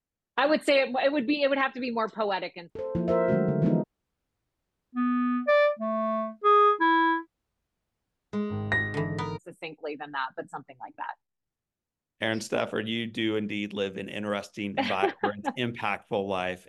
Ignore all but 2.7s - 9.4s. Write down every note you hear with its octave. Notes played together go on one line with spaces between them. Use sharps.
A4 C5
F3 A#3 E4
A#4 C5 E5
D#3 F#3 G#3 A3 C#4 F#4
D3
E3 F3 G#3 B3 D4 D#4
B3
D5
A3
G#4
E4
G#3
G#1 G#2
A#6
D3 E3
B3 A#4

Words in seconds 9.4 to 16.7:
succinctly than that, but something like that. Erin Stafford, you do indeed live an interesting, vibrant, impactful life.